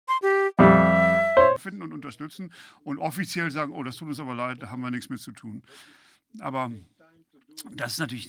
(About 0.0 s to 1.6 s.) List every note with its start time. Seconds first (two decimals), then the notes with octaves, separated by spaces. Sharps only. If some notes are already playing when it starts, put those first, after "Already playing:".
0.08 C6
0.22 G4
0.59 F2 G3 E5
1.37 C5 C#5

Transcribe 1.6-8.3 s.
finden und unterstützen und offiziell sagen, oh, das tut uns aber leid, da haben wir nichts mit zu tun. Aber das ist natürlich